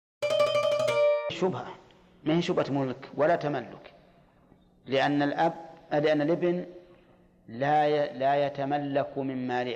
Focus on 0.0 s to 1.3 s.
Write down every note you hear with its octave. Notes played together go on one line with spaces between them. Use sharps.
D5
D#5
D5
D#5
D5
D#5
D5
D#5
A#4 D5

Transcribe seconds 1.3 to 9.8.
شبهة. ما هي شبهة ملك؟ ولا تملك. لأن الأب لأن الابن لا لا يتملك من مال